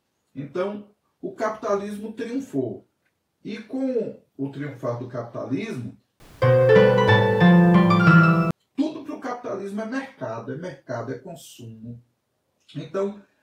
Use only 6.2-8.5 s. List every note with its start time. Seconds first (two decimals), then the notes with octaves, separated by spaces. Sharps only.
6.42 B2 C5
6.69 A4
6.75 G3 B4
6.98 B5
7.07 A2 A5
7.40 F3 A5
7.74 G3 C6
7.90 D6
8.00 F6
8.07 E3 E6
8.23 E6